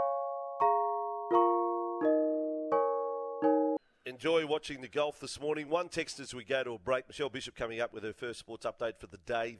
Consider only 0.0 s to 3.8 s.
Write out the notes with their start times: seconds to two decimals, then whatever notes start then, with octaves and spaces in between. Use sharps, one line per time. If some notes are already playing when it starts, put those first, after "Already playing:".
Already playing: C#5 F5 G#5 C#6
0.60 G#4 F5 A#5 C#6
1.31 F4 A#4 F5 A#5 C#6
2.01 D#4 A#4 D#5
2.72 A#4 C#5 G#5 C#6
3.42 D#4 A#4 C#5 G#5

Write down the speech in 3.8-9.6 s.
enjoy watching the golf this morning. One text as we go to a break. Michelle Bishop coming up with her first sports update for the day.